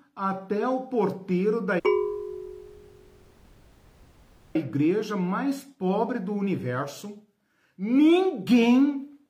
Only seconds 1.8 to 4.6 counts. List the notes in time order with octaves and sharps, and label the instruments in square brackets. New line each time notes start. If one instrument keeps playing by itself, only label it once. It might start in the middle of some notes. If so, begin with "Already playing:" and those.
[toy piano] F#4 G#4 B5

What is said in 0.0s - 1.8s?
até o porteiro da